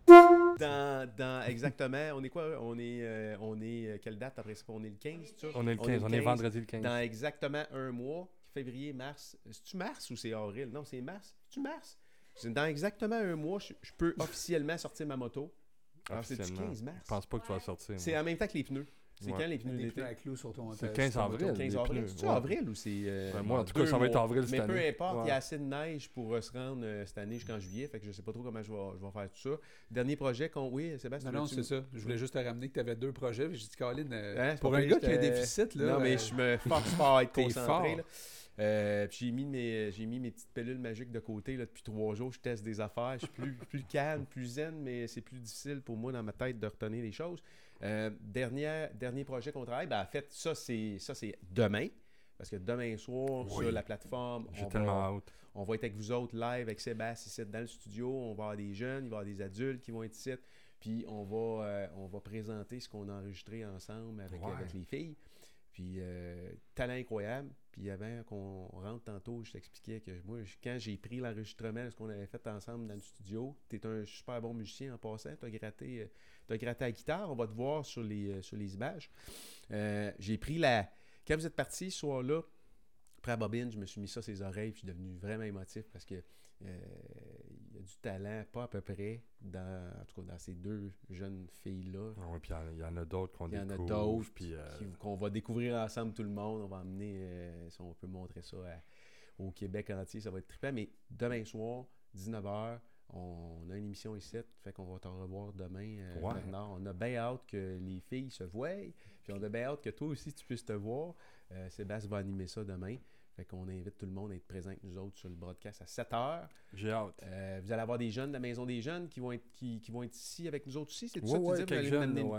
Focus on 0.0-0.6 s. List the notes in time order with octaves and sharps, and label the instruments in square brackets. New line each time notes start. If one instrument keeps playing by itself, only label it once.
[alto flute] F4